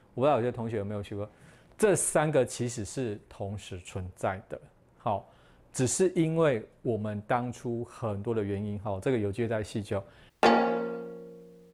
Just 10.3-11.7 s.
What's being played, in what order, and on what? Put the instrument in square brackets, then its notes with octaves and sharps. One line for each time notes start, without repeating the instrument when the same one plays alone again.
[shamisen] F3 A#3 C#4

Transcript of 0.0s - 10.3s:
我不知道有些同学有没有学过。这三个其实是同时存在的。好，只是因为我们当初很多的原因，好，这个有机会再细究。